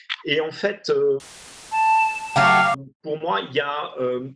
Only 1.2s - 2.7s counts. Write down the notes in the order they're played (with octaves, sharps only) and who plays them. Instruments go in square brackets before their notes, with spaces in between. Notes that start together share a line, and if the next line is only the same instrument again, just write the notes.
[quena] A5
[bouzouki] F#3 A3 G4 [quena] F5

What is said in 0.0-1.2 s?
Et en fait,